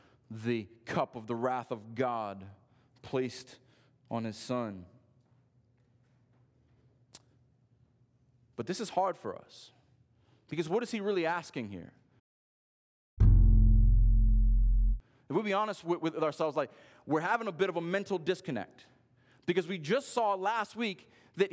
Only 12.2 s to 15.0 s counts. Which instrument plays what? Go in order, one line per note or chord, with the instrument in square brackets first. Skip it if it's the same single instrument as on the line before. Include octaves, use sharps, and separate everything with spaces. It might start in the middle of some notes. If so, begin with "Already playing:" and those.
[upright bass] F1 A2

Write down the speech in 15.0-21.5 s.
If we be honest with, with, ourselves, like we're having a bit of a mental disconnect. Because we just saw last week that